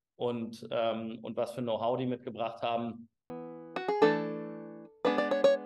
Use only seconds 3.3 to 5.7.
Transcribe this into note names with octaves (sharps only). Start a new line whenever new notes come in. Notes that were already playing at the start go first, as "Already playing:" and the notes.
Already playing: E3 B3
F#4
G#4
E3 A3 D4 A4
G#3 B3 D4 B4
D5
C#5
C#5